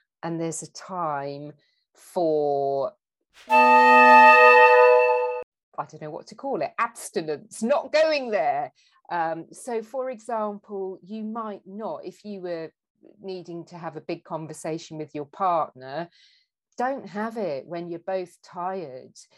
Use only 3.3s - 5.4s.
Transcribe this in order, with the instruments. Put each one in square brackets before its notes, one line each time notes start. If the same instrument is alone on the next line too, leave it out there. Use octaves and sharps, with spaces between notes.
[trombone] B3 [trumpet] D#5 [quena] A5
[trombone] B4